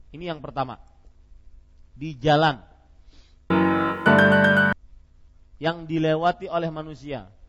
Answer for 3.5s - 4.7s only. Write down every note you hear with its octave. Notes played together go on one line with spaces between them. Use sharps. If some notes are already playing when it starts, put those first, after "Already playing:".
Already playing: F#1 F#2 E3
G2 D3 A3 F#6
G6
F#6
G6
F#6